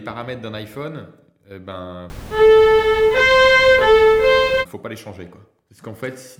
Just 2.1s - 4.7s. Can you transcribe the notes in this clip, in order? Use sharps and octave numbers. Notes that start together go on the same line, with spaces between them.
A4
C5
A4
C5